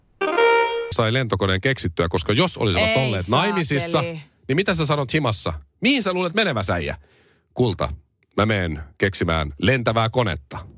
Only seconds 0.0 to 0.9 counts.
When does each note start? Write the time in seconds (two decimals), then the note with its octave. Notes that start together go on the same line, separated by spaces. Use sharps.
0.21 G4
0.27 D#4
0.32 F4
0.37 A#4